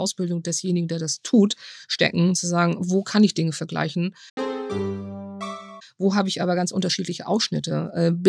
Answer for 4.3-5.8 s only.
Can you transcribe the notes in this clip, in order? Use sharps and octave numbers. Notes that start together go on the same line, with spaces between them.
C4 G#4 A4 C5
G2 G3 G4 D6
E5 C#6 D6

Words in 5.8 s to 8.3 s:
wo habe ich aber ganz unterschiedliche Ausschnitte, äh,